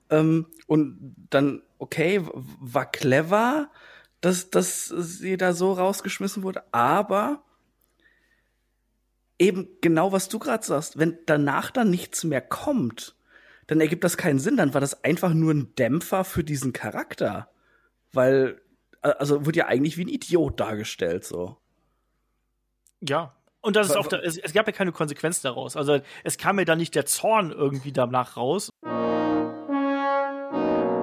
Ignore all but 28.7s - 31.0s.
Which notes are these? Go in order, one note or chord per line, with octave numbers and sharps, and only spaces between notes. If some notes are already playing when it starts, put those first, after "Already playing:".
A#2 F3 A#3 C#4 D#4
C#4
B2 F#3 A#3 C#4 D#4